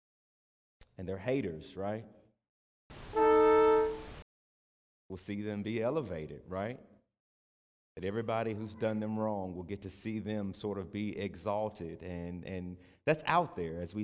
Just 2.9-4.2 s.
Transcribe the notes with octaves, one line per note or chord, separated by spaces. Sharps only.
D#4 A4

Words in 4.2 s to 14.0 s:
We'll see them be elevated, right? That everybody who's done them wrong will get to see them sort of be exalted. And, and that's out there as we